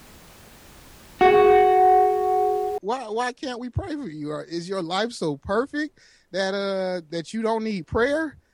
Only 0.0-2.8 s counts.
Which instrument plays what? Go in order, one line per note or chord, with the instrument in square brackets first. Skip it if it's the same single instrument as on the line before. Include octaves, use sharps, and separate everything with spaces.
[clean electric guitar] F#4 [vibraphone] G#4 F#5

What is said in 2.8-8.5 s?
Why why can't we pray for you? Or is your life so perfect that uh that you don't need prayer?